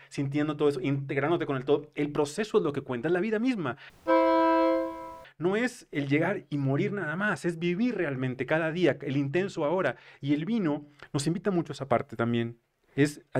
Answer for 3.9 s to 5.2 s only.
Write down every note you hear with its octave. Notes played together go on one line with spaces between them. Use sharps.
E4 C5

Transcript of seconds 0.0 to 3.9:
sintiendo todo eso, integrándote con el todo. El proceso es lo que cuenta, es la vida misma,